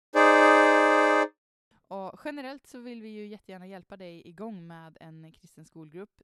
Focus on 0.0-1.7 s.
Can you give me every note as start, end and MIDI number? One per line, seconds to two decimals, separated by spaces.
0.15 1.23 63
0.15 1.23 68
0.15 1.23 72
0.15 1.23 74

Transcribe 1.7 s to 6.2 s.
Och generellt så vill vi ju jättegärna hjälpa dig igång med en kristen skolgrupp.